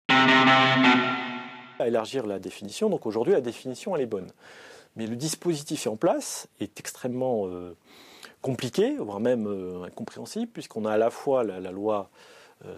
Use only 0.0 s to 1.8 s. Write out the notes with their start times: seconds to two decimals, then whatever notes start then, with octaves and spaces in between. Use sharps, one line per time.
0.10 C3
0.28 C3
0.47 C3
0.84 B2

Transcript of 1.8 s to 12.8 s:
à élargir la définition, donc aujourd'hui la définition elle est bonne. Mais le dispositif en place, est extrêmement euh, compliqué, voire même euh, incompréhensible, puisqu'on a à la fois la, loi euh,